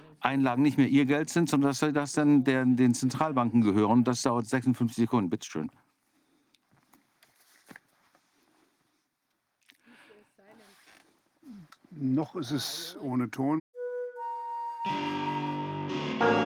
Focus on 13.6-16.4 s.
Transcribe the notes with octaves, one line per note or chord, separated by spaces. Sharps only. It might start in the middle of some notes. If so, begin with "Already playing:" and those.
B4
A#5
D3 G3
A3 C4 F#4
A1 A#3 D4 F#4 C#5